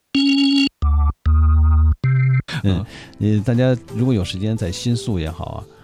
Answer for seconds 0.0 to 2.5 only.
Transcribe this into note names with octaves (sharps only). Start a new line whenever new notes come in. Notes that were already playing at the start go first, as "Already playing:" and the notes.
C#4
D2
D#2
C3